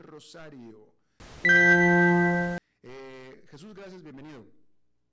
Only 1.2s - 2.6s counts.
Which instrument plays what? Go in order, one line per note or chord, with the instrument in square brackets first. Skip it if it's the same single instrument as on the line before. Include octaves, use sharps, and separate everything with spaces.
[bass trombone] F3 [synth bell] G6 B6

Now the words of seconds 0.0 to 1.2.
Rosario.